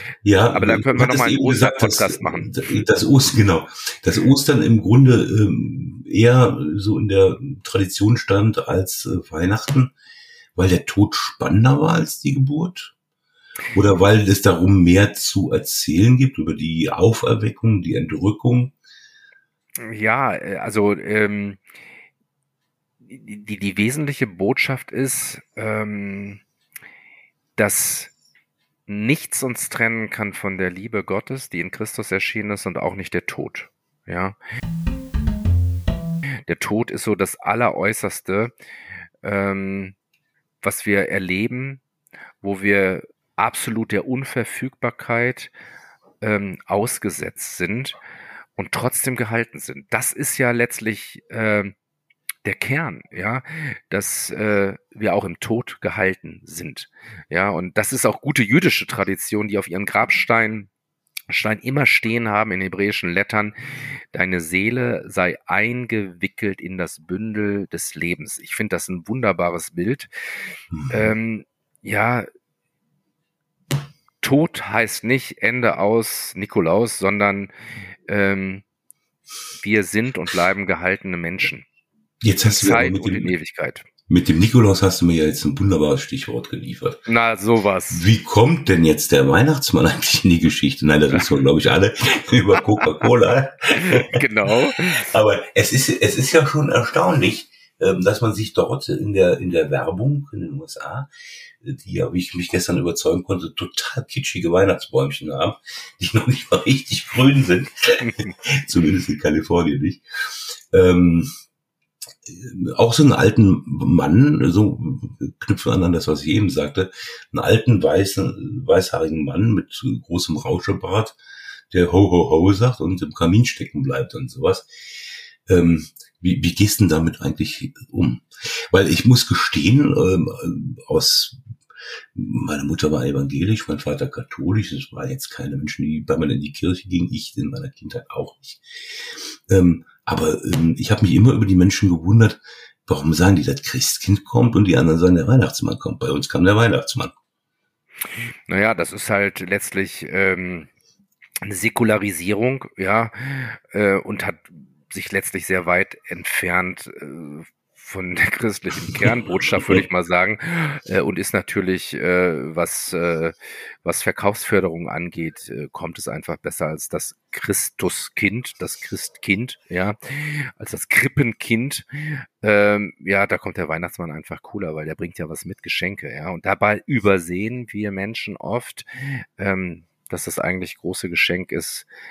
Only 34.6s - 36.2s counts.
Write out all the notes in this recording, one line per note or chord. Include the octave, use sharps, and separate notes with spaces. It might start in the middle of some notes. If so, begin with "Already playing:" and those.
E3
C4
D2
G#3
F2
E3